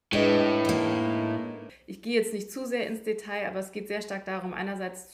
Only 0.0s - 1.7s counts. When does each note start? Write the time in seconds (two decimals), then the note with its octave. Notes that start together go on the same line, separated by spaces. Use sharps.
0.13 A2 G#3 D4 G4 B4 D#5
0.65 A#3 D#4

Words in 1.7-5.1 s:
Ich gehe jetzt nicht zu sehr ins Detail, aber es geht sehr stark darum, einerseits